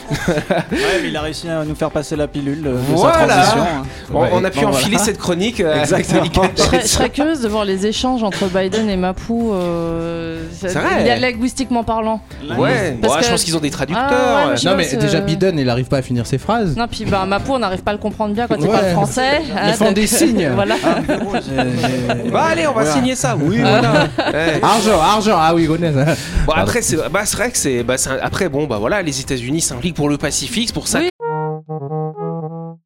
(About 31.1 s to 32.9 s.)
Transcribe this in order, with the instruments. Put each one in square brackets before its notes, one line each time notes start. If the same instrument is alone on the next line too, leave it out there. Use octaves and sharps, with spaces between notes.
[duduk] D#3 [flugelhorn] A#4
[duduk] D#3
C#3
D#3
[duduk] E3 [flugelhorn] G#4
[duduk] D#3
E3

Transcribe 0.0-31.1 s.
Ouais, mais il a réussi à nous faire passer la pilule euh, de Voilà. sa transition. hein. Bon, Ouais. on a pu Bon, enfiler voilà. cette chronique. euh, Exactement. Je serais, je serais curieuse de voir les échanges entre Biden et Mapou, euh, C'est vrai. linguistiquement parlant. Ouais, Parce bon, je que- pense qu'ils ont des traducteurs. Ah, ouais, je- Non mais c'est- déjà Biden, il arrive pas à finir ses phrases. Non, puis bah, Mapou, on n'arrive pas à le comprendre bien quand il Ouais. parle français. hein, font donc- des signes. voilà. Bah allez, on va signer ça. Oui. Ouais. Argent, argent, ah oui, connais ça. Bon après c'est bah, c'est vrai que c'est bah, après bon bah voilà les États-Unis s'impliquent pour le Pacifique c'est pour ça Oui.